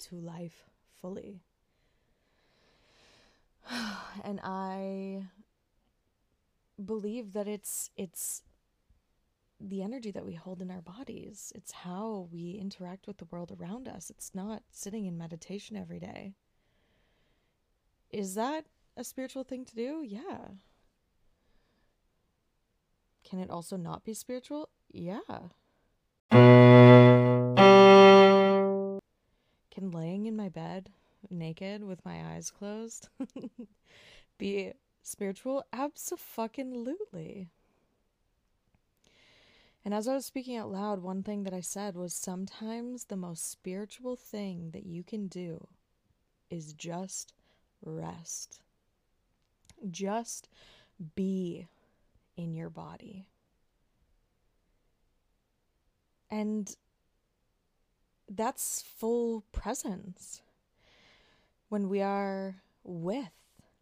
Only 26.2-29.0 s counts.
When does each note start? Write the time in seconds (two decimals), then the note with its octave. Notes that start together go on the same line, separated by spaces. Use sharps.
26.31 B2
27.57 G3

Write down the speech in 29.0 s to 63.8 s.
Can laying in my bed naked with my eyes closed be spiritual? Absolutely. And as I was speaking out loud, one thing that I said was sometimes the most spiritual thing that you can do is just rest. Just be in your body. And that's full presence. When we are with